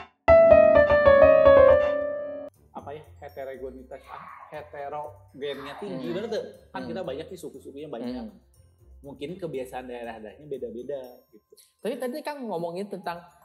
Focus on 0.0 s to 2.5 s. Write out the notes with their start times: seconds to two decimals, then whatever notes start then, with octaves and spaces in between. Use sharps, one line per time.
0.28 E5
0.51 D#5
0.75 D5
0.90 D5
1.06 C#5
1.22 D#5
1.45 C#5
1.57 C5
1.68 D5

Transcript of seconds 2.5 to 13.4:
apa ya heterogenitas ah, heterogennya tinggi Hmm. bener tuh kan Hmm. kita banyak nih suku-sukunya banyak Hmm. mungkin kebiasaan daerah-daerahnya beda-beda gitu Tapi tadi kan ngomongin tentang